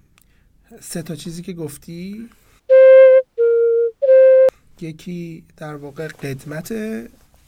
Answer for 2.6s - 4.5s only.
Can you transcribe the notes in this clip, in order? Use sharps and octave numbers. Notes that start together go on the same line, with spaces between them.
C5
A#4
C#5
C5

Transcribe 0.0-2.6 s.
سه تا چیزی که گفتی